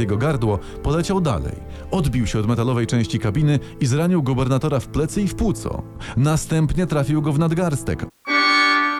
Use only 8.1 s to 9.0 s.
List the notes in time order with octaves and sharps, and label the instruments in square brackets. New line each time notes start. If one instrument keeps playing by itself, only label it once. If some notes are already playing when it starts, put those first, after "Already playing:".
[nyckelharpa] D4 [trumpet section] F4 G4 C#6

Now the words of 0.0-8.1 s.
jego gardło, poleciał dalej. Odbił się od metalowej części kabiny i zranił gubernatora w plecy i w płuco. Następnie trafił go w nadgarstek,